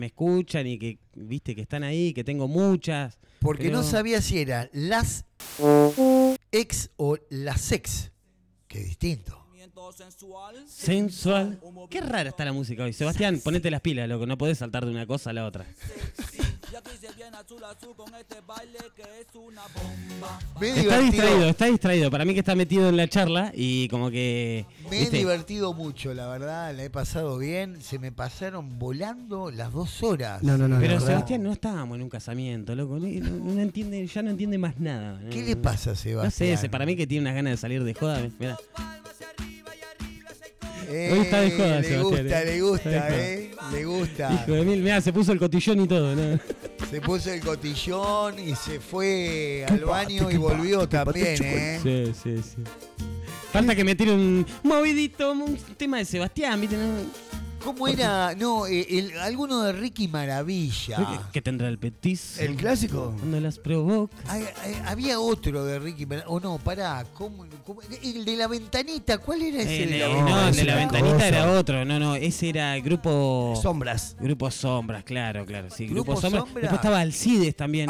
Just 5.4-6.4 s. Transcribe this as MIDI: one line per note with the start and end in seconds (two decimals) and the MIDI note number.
5.62 5.86 50
5.98 6.31 60